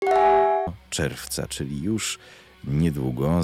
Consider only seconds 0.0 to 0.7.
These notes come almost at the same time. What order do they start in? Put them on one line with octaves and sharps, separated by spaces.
G4 F#5 E5 G#5